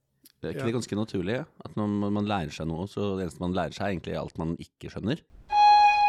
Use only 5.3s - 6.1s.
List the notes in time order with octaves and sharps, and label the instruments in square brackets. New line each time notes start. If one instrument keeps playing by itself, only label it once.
[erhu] G#5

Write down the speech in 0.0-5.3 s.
Det er ikke Ja. det ganske naturlig at når man- lærer seg noe, så det eneste man lærer seg er egentlig alt man ikke skjønner.